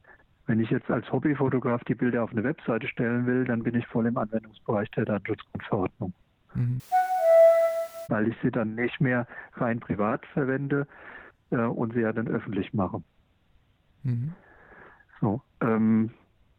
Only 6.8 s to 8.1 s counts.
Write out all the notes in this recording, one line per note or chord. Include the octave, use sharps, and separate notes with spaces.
F#5
E5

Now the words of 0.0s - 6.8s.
Wenn ich jetzt als Hobbyfotograf die Bilder auf eine Webseite stellen will, dann bin ich voll im Anwendungsbereich der Datenschutzgrundverordnung, mhm.